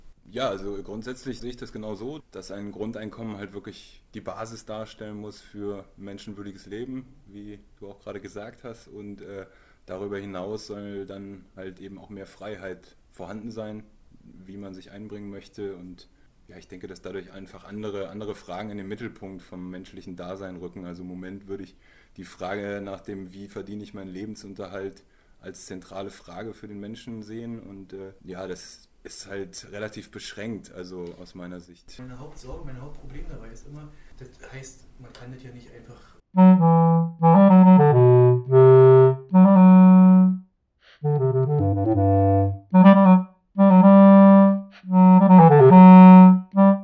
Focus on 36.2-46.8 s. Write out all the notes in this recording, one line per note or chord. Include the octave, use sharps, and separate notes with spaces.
F#3
E3
E3
G3
F#3
F#3
D3
B2
C3
F#3
G3
F#3
D3
C3
C3
D3
G2
G2
A2
G2
F#3
G3
G3
F#3
G3
F#3
G3
F#3
G3
F#3
E3
D3
C3
F#3
G3